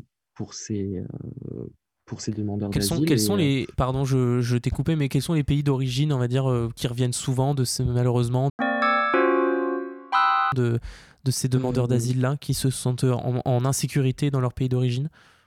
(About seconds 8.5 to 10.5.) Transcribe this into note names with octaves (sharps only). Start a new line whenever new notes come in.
A#3 C4 D5
D6 E6 G#6 C#7
C#4 F4 F#4 C5
G5 B5 C6 D#6 E6 F#6